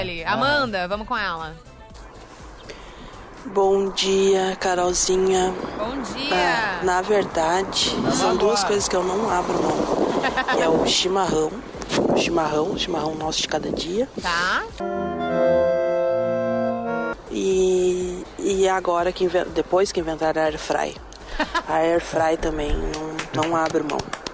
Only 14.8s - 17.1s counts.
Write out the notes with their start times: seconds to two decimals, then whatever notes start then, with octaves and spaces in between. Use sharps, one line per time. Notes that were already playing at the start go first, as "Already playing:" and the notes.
Already playing: G3 F4
14.90 E2
15.19 F5
15.28 F3 C5 E5
15.67 F3
16.06 A#2
16.45 A#3
16.84 E3 A#4 C#5